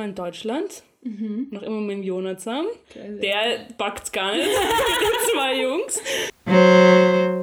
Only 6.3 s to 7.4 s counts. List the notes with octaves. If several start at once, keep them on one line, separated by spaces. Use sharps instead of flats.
F#3 C5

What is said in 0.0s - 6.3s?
in Deutschland. Noch immer mit dem Jonathan. Der backt's gar nicht. mit den zwei Jungs.